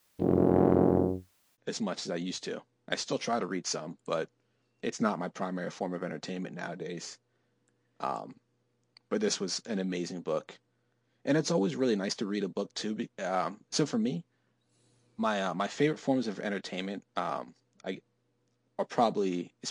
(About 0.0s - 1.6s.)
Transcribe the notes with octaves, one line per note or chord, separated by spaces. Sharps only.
F1 F#2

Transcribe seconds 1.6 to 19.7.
as much as I used to. I still try to read some, but it's not my primary form of entertainment nowadays. Um, but this was an amazing book, and it's always really nice to read a book too. Um, so for me, my uh, my favorite forms of entertainment, um, I are probably is